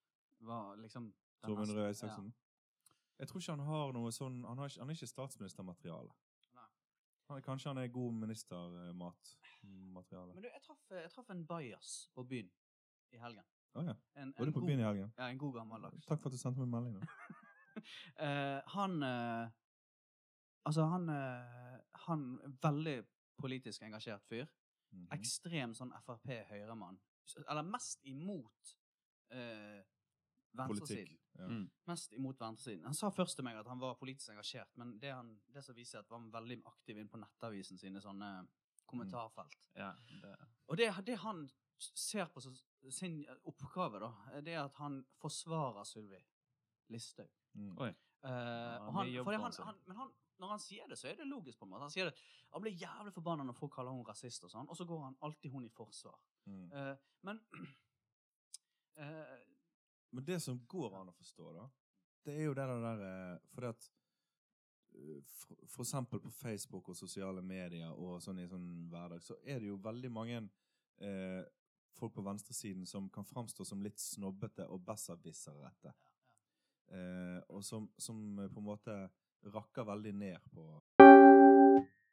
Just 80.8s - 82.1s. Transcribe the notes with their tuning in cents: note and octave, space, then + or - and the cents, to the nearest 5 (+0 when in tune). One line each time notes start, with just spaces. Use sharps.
C#4 +0 G4 +0 G5 +0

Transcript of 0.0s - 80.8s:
var liksom Torbjørn Røe Isaksen. Jeg tror ikke han har noe sånn Han, har ikke, han er ikke statsministermateriale. Han kanskje han er god ministermatmateriale. Men du, jeg traff, jeg traff en bajas på byen i helgen. Å ja. En, Var du på god- byen i helgen? Ja, en god gammeldags. Takk for at du sendte meg en melding. Eh, han uh, Altså, han uh, Han veldig politisk engasjert fyr. Mhm. Ekstrem sånn Frp-høyremann. Eller mest imot eh, venstresiden. Ja. Mm. Mest imot venstresiden. Han sa først til meg at han var politisk engasjert, men det, han, det som viser at var han veldig aktiv inn på nettavisen sine sånne kommentarfelt. Ja, det, Og det, det han ser på som sin oppgave, da, det er at han forsvarer Sylvi Listhaug. Mm. Oi. Eh, han, han, han, han, men han, når han sier det, så er det logisk. på en måte. Han sier det, han blir jævlig forbanna når folk kaller hun rasist, og sånn, og så går han alltid hun i forsvar. Mm. Uh, men eh, Men det som går an å forstå, da, det er jo det der for Fordi at eh, for, for eksempel på Facebook og sosiale medier og sånn i sånn hverdag, så er det jo veldig mange eh, folk på venstresiden som kan framstå som litt snobbete og besserwisserete. Eh, og som, som eh, på en måte rakker veldig ned på